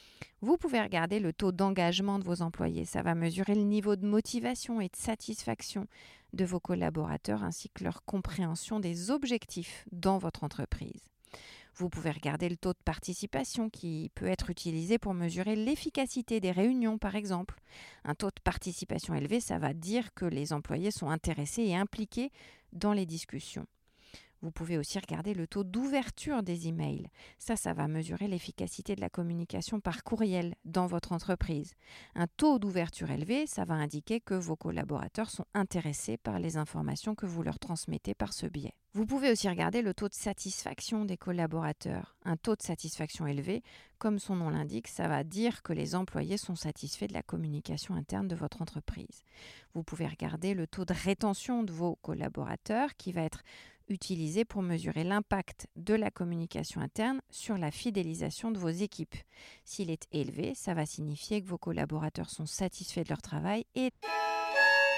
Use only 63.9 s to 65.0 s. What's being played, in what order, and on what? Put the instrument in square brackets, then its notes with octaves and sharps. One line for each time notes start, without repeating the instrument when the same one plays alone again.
[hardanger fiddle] E4 G#5 [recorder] A4
[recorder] C#5 [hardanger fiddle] A5 A#5